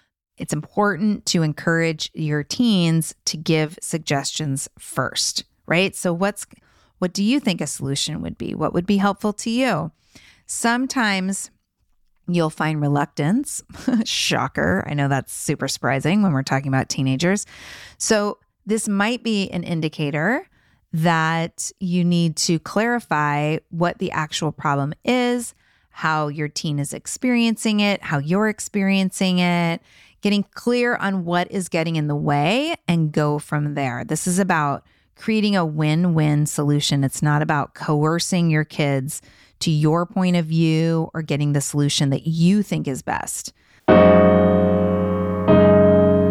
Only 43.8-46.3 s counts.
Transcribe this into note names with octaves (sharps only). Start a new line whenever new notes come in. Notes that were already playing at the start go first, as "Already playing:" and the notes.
F#2 F3 G#3 D#4 F#4
F#2 C#3 G#3 D#4